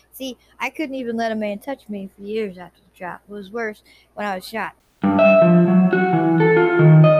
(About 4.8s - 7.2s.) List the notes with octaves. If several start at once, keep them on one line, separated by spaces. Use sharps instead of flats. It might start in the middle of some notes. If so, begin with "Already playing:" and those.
G2
E5
F3
F#3
F#4
E3
A4
F4
D#3
D#5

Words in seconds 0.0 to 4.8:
See, I couldn't even let a man touch me for years after the shot. It was worse when I was shot.